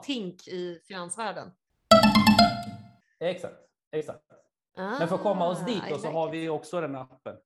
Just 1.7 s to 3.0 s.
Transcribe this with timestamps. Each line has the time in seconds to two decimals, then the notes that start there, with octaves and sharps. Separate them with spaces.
1.92 E5
2.03 A5
2.15 C6
2.27 A5
2.39 F5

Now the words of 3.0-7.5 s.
Exakt, exakt. Ah, Men för att komma oss dit då, så har vi också den appen.